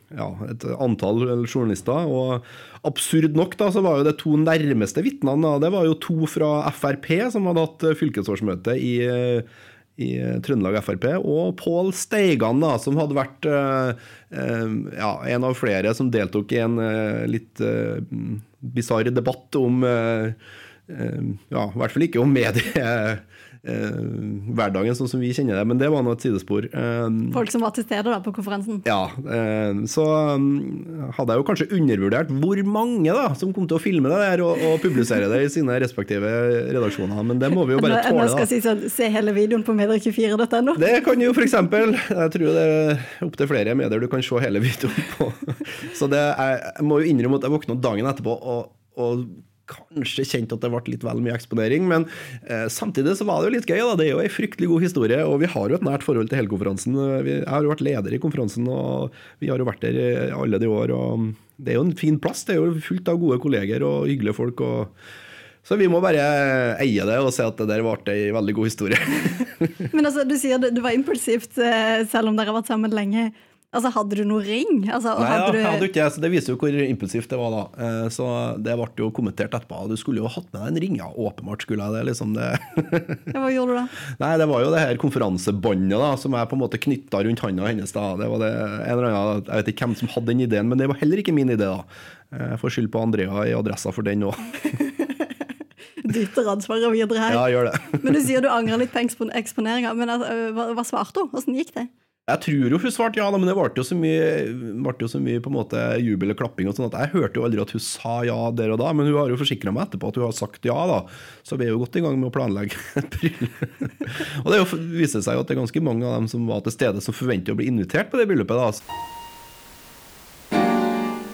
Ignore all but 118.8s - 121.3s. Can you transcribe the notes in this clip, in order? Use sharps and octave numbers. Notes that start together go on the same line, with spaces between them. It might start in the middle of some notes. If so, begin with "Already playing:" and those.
A#5
F#3 G#3 A#3 D4 G4